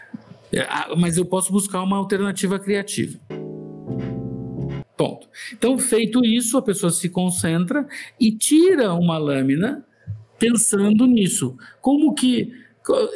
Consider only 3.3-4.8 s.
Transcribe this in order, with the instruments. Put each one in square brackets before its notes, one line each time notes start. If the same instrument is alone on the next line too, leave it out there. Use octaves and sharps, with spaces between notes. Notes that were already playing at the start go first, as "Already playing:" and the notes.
Already playing: [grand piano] D#3 G#3 C#4 F#4 A4
C2 A#2 F#3 A3 C4
C#2 C#3 F3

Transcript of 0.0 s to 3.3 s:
É, mas eu posso buscar uma alternativa criativa.